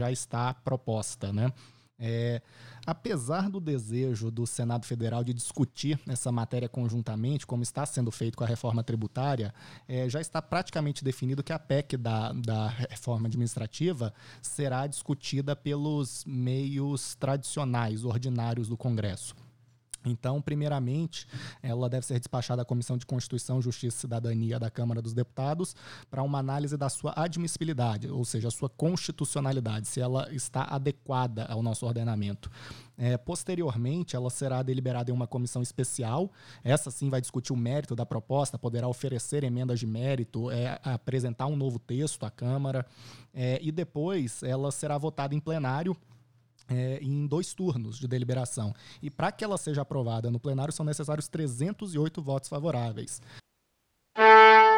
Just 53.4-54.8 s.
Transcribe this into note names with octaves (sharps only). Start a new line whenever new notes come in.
A3 A4